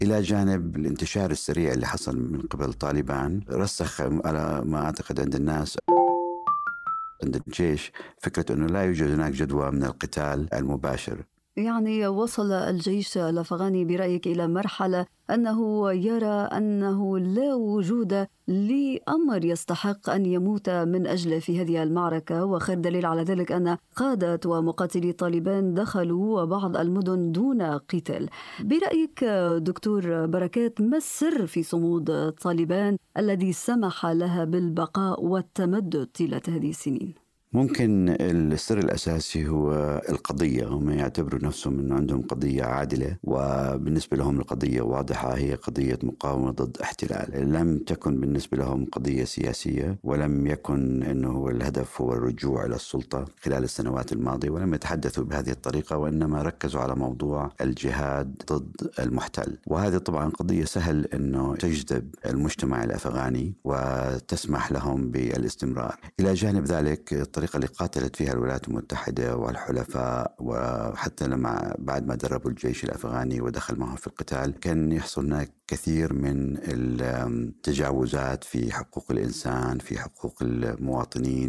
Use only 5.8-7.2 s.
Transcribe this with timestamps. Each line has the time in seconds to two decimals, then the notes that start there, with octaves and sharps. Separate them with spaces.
5.88 F4 C5 A5
5.97 G5
6.08 A5
6.47 D6
6.67 F6
6.87 E6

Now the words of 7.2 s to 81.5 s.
عند الجيش فكرة إنه لا يوجد هناك جدوى من القتال المباشر. يعني وصل الجيش الأفغاني برأيك إلى مرحلة أنه يرى أنه لا وجود لأمر يستحق أن يموت من اجله في هذه المعركة وخير دليل على ذلك أن قادة ومقاتلي طالبان دخلوا بعض المدن دون قتال. برأيك دكتور بركات ما السر في صمود طالبان الذي سمح لها بالبقاء والتمدد طيلة هذه السنين؟ ممكن السر الأساسي هو القضية. هم يعتبروا نفسهم إنه عندهم قضية عادلة وبالنسبة لهم القضية واضحة. هي قضية مقاومة ضد احتلال. لم تكن بالنسبة لهم قضية سياسية ولم يكن إنه هو الهدف هو الرجوع إلى السلطة خلال السنوات الماضية ولم يتحدثوا بهذه الطريقة وإنما ركزوا على موضوع الجهاد ضد المحتل. وهذه طبعا قضية سهل إنه تجذب المجتمع الأفغاني وتسمح لهم بالاستمرار. إلى جانب ذلك الطريقة اللي قاتلت فيها الولايات المتحدة والحلفاء وحتى لما بعد ما دربوا الجيش الأفغاني ودخل معهم في القتال كان يحصل هناك كثير من التجاوزات في حقوق الإنسان في حقوق المواطنين